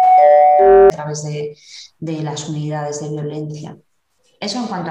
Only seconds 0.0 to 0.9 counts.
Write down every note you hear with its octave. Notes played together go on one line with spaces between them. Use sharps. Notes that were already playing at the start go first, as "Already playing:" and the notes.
Already playing: F#5
D5
G4